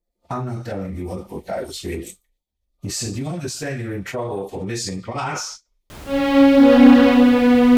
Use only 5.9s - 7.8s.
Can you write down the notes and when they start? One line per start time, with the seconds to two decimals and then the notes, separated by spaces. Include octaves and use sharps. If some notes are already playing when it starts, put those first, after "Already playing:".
6.04 C#4
6.56 B3
7.07 B3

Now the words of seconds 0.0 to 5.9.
I'm not telling you what book I was reading. He said, You understand you're in trouble for missing class?